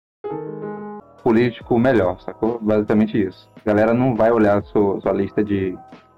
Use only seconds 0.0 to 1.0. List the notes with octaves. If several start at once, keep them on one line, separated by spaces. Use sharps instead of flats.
G#4
D#3 A4
G#3
G#3
G#3